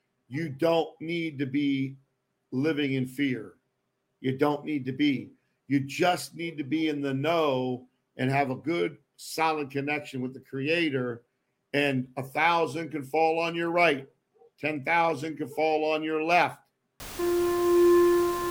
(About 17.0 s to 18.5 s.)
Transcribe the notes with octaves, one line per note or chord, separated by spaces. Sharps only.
F4